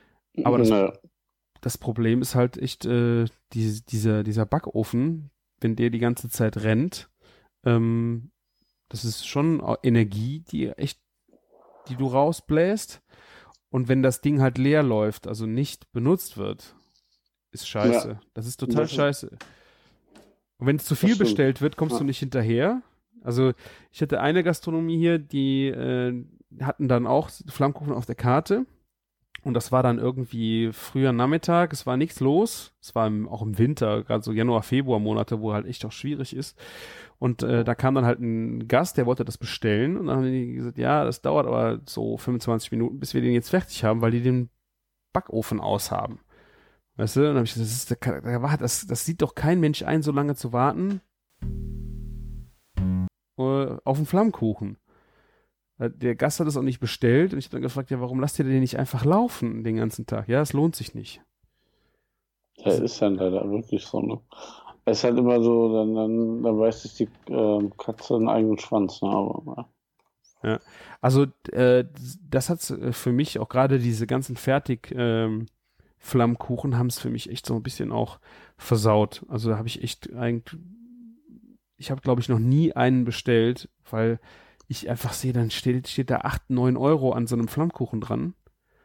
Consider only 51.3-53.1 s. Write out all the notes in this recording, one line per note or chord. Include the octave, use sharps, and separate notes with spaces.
D#1
F#2